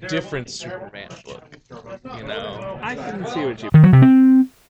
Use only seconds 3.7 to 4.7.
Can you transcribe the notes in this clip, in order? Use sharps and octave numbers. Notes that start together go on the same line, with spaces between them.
D#3
F#3
C3
C4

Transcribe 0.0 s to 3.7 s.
different Superman book. You know? I can see what you